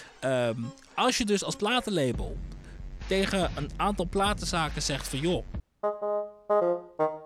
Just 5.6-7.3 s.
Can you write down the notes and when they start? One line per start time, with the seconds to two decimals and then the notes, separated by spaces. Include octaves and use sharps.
5.83 G#3
6.02 G#3
6.50 G#3
6.61 F3
6.99 D#3